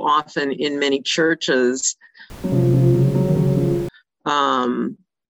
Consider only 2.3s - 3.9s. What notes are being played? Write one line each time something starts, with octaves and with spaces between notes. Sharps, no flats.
F#3
C3 F3
F3
C#3 F#3
F#3
D#3
C#3 F#3
F3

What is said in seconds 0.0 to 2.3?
often in many churches